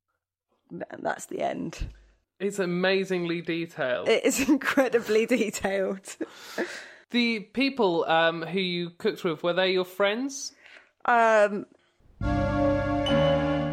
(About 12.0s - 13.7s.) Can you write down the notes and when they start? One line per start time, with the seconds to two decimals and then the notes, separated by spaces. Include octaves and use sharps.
12.21 G1 C2 D4 C#5 F5
13.06 D#2 C#4 F#7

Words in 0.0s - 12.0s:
And that's the end. It's amazingly detailed. It is incredibly detailed. the people um, who you cooked with were they your friends? Um,